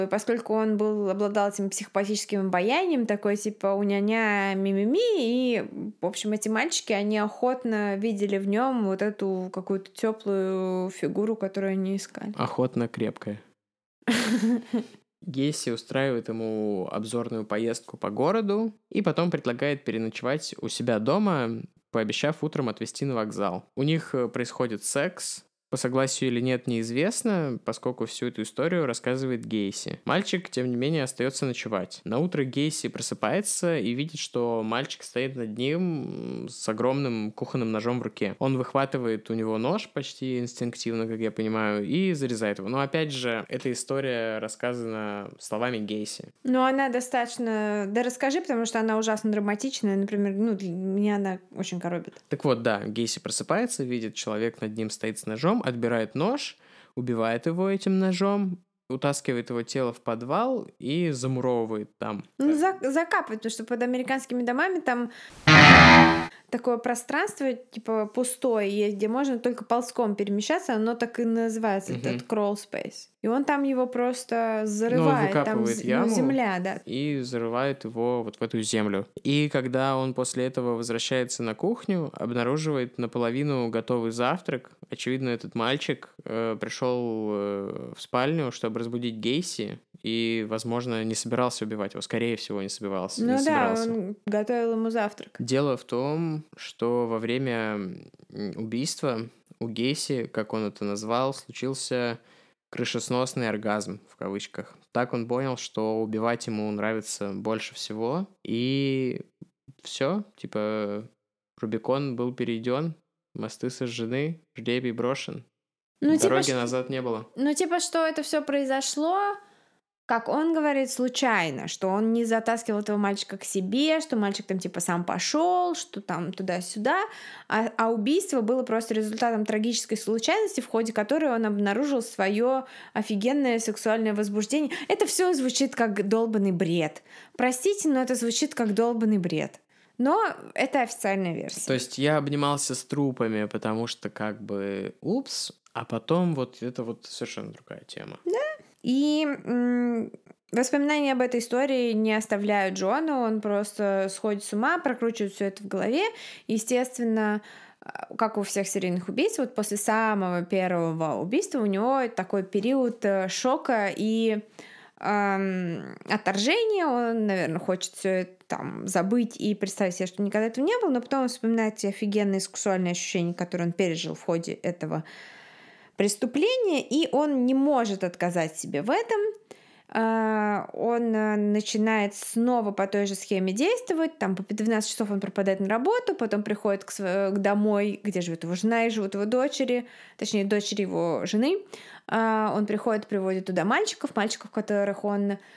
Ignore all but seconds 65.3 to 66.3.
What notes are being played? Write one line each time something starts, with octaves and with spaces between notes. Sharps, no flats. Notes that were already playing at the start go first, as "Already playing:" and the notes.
D#3
F#2
D3
F2
E2